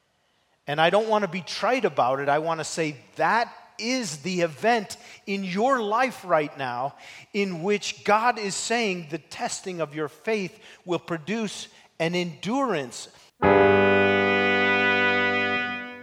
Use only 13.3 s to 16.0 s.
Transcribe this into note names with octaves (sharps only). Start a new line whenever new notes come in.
G2 B3 G#4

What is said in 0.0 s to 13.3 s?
And I don't want to be trite about it. I want to say that is the event in your life right now in which God is saying the testing of your faith will produce an endurance,